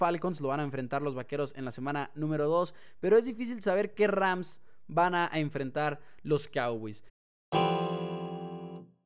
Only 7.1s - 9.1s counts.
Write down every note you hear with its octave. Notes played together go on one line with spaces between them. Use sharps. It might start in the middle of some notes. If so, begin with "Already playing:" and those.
F2 E3 G3 B3 C4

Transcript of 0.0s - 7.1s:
Falcons, lo van a enfrentar los Vaqueros en la semana número 2, pero es difícil saber qué Rams van a enfrentar los Cowboys.